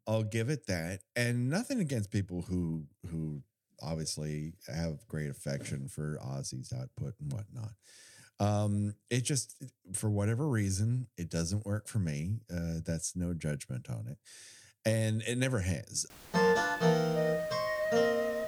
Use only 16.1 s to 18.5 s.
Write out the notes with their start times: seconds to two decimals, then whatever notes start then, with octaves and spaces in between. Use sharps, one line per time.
16.34 F#2 A#3 C5 A5
16.56 D4 F4 B4
16.81 D#3 E3 A#3
17.15 D#5
17.51 C5 C#6
17.92 A#3 C4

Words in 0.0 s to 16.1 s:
I'll give it that. And nothing against people who who obviously have great affection for Ozzy's output and whatnot. Um, it just for whatever reason it doesn't work for me. Uh, that's no judgment on it, and it never has.